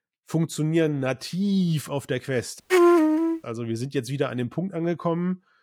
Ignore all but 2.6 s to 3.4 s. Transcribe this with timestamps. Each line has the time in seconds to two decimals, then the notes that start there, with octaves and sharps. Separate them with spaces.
2.71 F#4
2.77 F4
2.98 D#4
3.18 E4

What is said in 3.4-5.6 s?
Also wir sind jetzt wieder an dem Punkt angekommen,